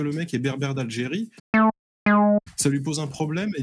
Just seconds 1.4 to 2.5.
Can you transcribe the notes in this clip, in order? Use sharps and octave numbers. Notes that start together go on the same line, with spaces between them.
A3
G#3